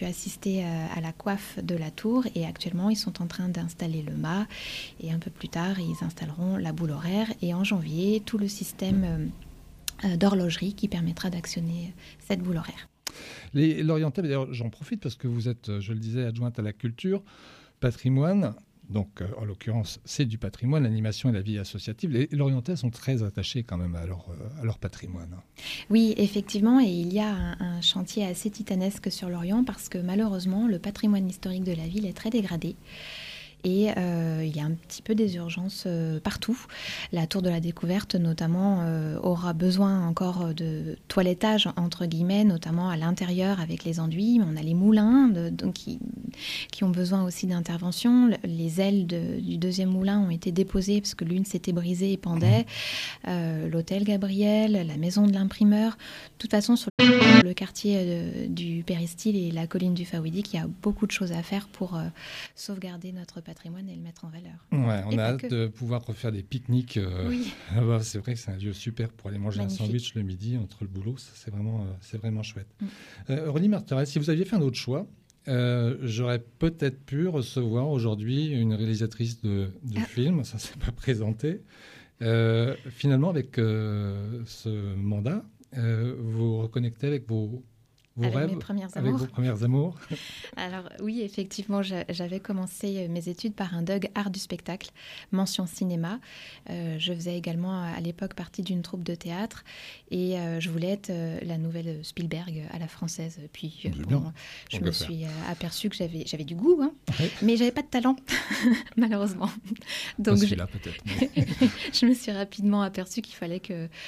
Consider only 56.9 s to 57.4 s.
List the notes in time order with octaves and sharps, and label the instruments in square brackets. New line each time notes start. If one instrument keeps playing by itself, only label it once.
[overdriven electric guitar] B3
[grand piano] B2 B3 D4 [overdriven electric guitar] A3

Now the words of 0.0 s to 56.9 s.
assister à, la coiffe de la tour et actuellement, ils sont en train d'installer le mât et un peu plus tard, ils installeront la boule horaire et en janvier, tout le système d'horlogerie qui permettra d'actionner cette boule horaire. Les Lorientais, d'ailleurs, j'en profite parce que vous êtes, je le disais, adjointe à la culture, patrimoine. Donc, euh, en l'occurrence, c'est du patrimoine, l'animation et la vie associative. Les Lorientais sont très attachés quand même à leur, euh, à leur patrimoine. Oui, effectivement, et il y a un chantier assez titanesque sur l'Orient parce que malheureusement, le patrimoine historique de la ville est très dégradé. Et euh, il y a un petit peu des urgences euh, partout. La tour de la découverte, notamment, euh, aura besoin encore de toilettage, entre guillemets, notamment à l'intérieur avec les enduits. On a les moulins donc, qui, qui, ont besoin aussi d'intervention. Les ailes du deuxième moulin ont été déposées parce que l'une s'était brisée et pendait. Mmh. L'hôtel Gabriel, la maison de l'imprimeur. De toute façon, sur